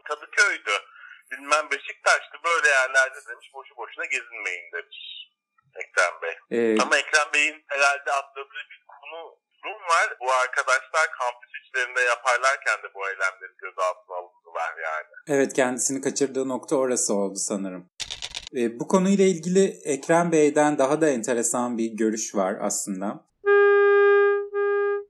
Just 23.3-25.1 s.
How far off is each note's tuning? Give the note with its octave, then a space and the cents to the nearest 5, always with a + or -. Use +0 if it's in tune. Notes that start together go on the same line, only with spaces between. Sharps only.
G#4 -45
G#4 -40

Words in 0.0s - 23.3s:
Kadıköy'dü. Bilmem Beşiktaş'tı böyle yerlerde demiş. Boşu boşuna gezinmeyin demiş. Ekrem Bey. Ee, Ama Ekrem Bey'in herhalde atladığı bir konu durum var. Bu arkadaşlar kampüs içlerinde yaparlarken de bu eylemleri göz altına alındılar yani. Evet kendisini kaçırdığı nokta orası oldu sanırım. Ee, bu konuyla ilgili Ekrem Bey'den daha da enteresan bir görüş var aslında.